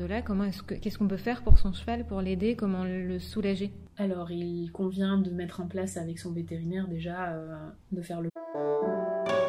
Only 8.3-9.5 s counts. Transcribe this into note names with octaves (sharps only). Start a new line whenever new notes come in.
E4
D3
F#3 G3 E4
C#5 D5